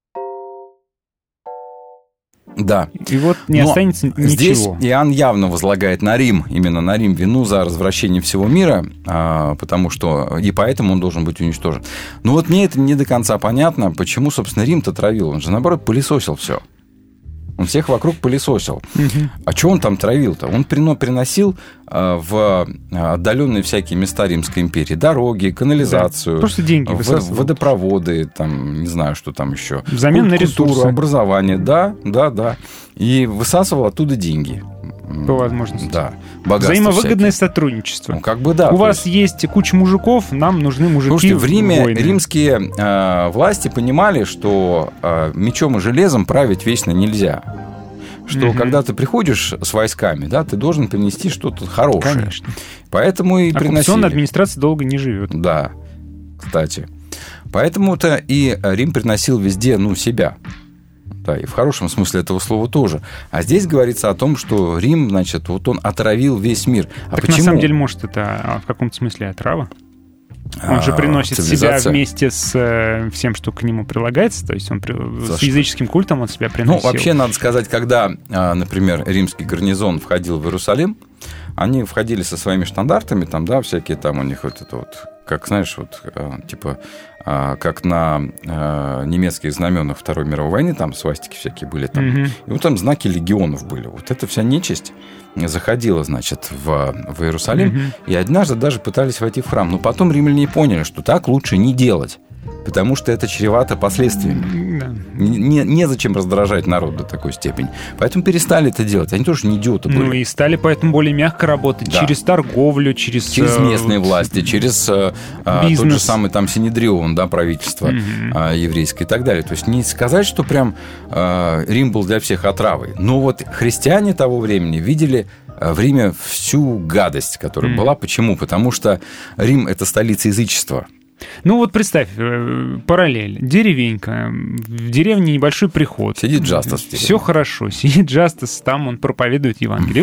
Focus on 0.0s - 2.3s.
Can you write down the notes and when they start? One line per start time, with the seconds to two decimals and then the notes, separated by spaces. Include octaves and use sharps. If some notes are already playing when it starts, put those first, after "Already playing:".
0.15 G4 C5 F5 A#5
1.46 B4 D5 F#5 A5